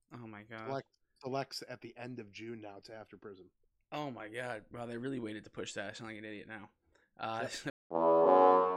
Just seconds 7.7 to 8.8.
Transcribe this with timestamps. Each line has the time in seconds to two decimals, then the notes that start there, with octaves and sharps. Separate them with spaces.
7.91 E2
8.24 F#2